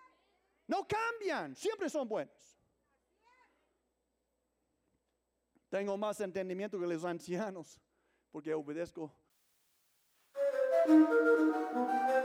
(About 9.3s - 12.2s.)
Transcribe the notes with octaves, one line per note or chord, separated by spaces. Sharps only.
C#5
C5
E5
D#4
A#4
A#4
D#4
F#5
B3
G5
C5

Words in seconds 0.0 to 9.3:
No cambian, siempre son buenos. Tengo más entendimiento que los ancianos, porque obedezco